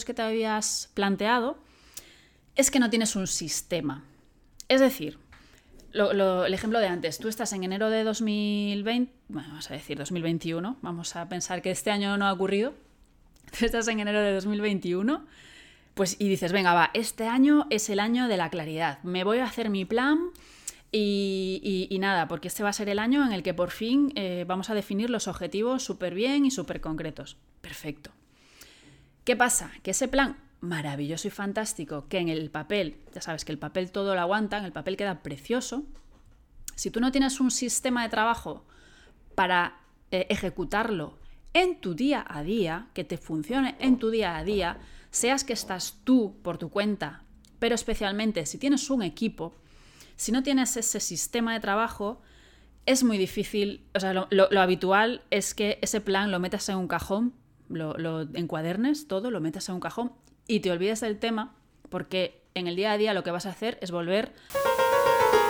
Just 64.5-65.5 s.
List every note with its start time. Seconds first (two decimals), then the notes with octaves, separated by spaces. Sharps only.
64.55 C#5
64.65 A#4 C5
64.78 A#4 C5
64.92 B4 C#5
65.06 A#4 C5
65.19 A4 B4
65.33 G#4 A#4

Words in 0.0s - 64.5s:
que te habías planteado, es que no tienes un sistema. Es decir, el ejemplo de antes, tú estás en enero de 2020, bueno, vamos a decir 2021, vamos a pensar que este año no ha ocurrido, tú estás en enero de 2021, pues y dices, venga, va, este año es el año de la claridad, me voy a hacer mi plan y, nada, porque este va a ser el año en el que por fin eh, vamos a definir los objetivos súper bien y súper concretos. Perfecto. ¿Qué pasa? Que ese plan maravilloso y fantástico, que en el papel, ya sabes que el papel todo lo aguanta, en el papel queda precioso, si tú no tienes un sistema de trabajo para eh, ejecutarlo en tu día a día, que te funcione en tu día a día, seas que estás tú por tu cuenta, pero especialmente si tienes un equipo, si no tienes ese sistema de trabajo, es muy difícil, o sea, lo, habitual es que ese plan lo metas en un cajón, lo, lo, encuadernes todo, lo metas en un cajón y te olvides del tema, porque en el día a día lo que vas a hacer es volver